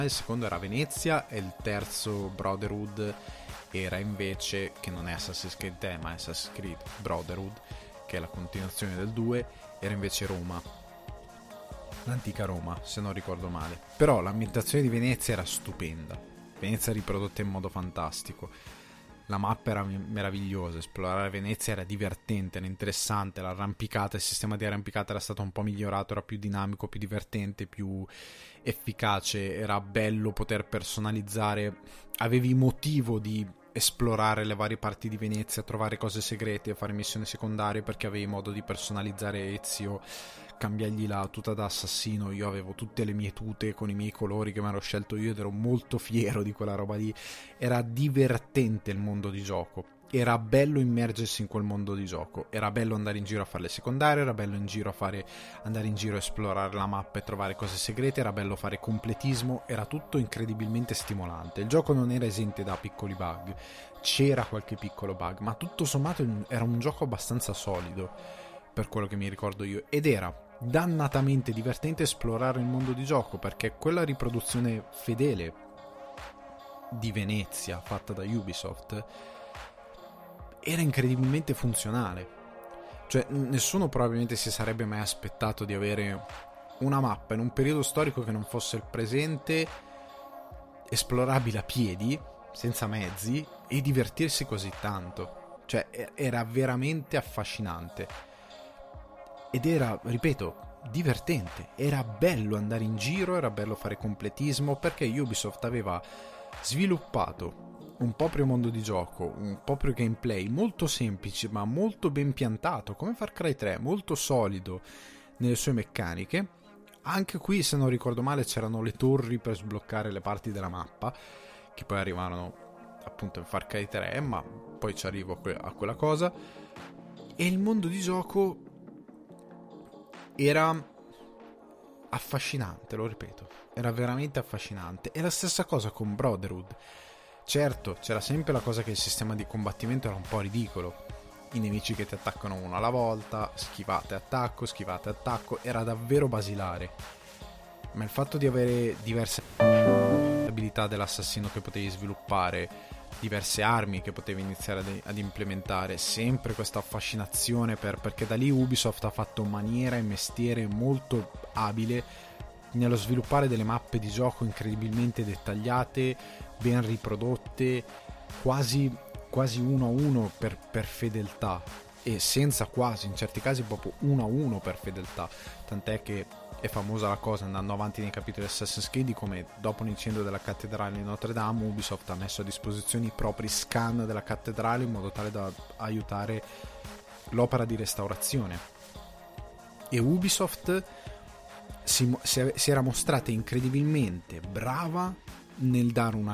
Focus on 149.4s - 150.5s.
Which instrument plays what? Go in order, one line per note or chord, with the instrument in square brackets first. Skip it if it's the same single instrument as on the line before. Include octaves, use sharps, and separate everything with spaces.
[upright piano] A2 [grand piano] D5
[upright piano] G3 B3
D3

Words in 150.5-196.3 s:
abilità dell'assassino che potevi sviluppare, diverse armi che potevi iniziare ad, ad implementare, sempre questa affascinazione per, perché da lì Ubisoft ha fatto maniera e mestiere molto abile nello sviluppare delle mappe di gioco incredibilmente dettagliate, ben riprodotte, quasi, quasi uno a uno per, per fedeltà. E senza quasi, in certi casi proprio uno a uno per fedeltà, tant'è che è famosa la cosa andando avanti nei capitoli di Assassin's Creed come dopo l'incendio della cattedrale di Notre Dame Ubisoft ha messo a disposizione i propri scan della cattedrale in modo tale da aiutare l'opera di restaurazione. E Ubisoft si, si era mostrata incredibilmente brava nel dare una